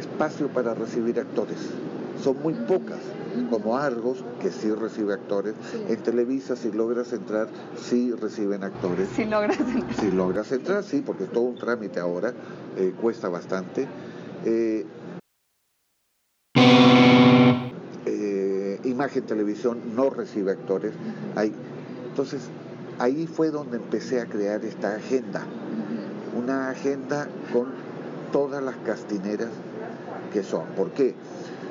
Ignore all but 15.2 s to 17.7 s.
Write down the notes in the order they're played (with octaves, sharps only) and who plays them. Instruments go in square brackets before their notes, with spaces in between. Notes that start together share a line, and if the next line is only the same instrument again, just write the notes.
[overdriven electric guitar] C3 B3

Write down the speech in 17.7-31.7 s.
eh, imagen Televisión no recibe actores. entonces, ahí fue donde empecé a crear esta agenda. Una agenda con todas las castineras que son. ¿Por qué?